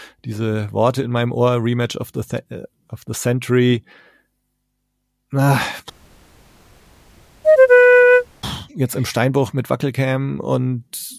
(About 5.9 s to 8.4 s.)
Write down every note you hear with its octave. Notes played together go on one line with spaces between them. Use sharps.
D#5
C5
B4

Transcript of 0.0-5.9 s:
diese Worte in meinem Ohr, Rematch of the, äh, of the Century, na,